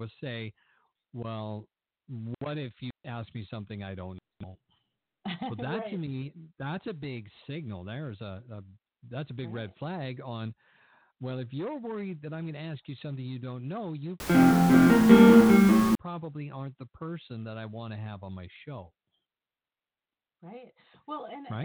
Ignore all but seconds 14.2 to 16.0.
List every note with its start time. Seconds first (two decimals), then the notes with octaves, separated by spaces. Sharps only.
14.29 C3 F3
14.49 F2
14.70 C3 F3
14.89 A2 A#3
15.09 G3 A#3
15.29 A2
15.49 G3
15.69 A2